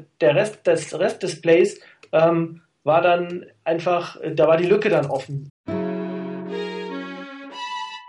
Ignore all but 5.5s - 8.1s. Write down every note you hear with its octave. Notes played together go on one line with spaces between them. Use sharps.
C#3 F#3 E4
G#4 A#4
C#4
A5 B5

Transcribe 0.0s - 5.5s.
der Rest, des Rest des Plays ähm, war dann einfach, da war die Lücke dann offen.